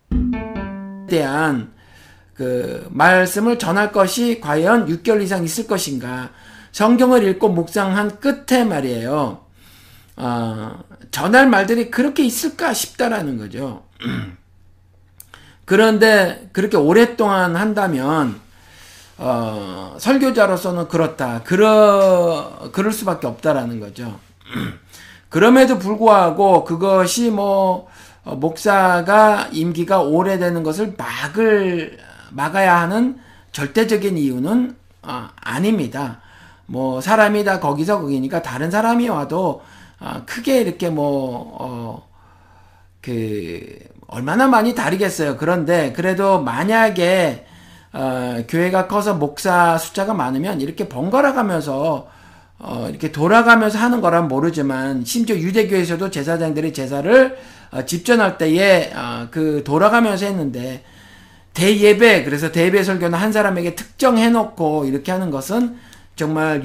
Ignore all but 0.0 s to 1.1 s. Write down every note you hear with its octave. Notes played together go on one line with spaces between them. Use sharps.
B3
A3
G3